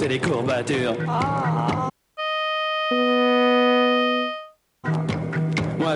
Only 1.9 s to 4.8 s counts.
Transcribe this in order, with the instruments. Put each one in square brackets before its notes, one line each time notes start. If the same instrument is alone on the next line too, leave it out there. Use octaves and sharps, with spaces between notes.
[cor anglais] D#5
[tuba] B3